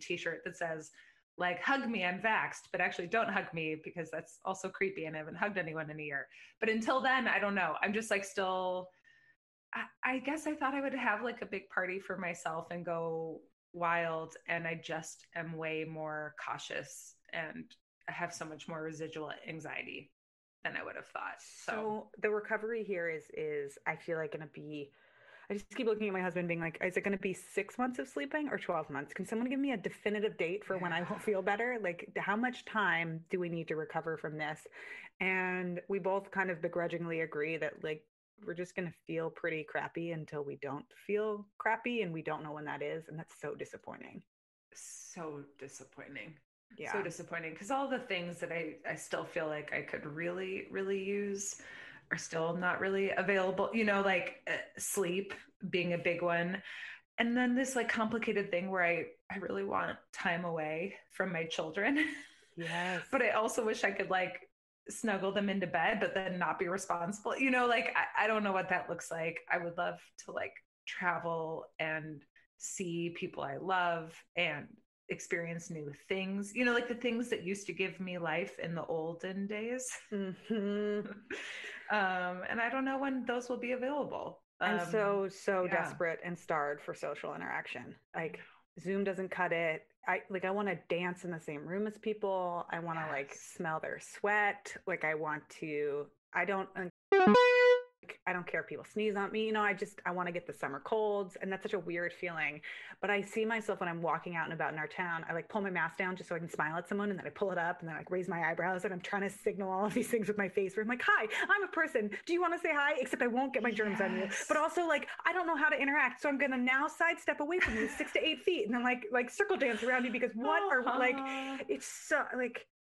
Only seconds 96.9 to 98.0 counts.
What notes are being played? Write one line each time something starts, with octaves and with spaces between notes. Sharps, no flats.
G4
F#4
G#3
B4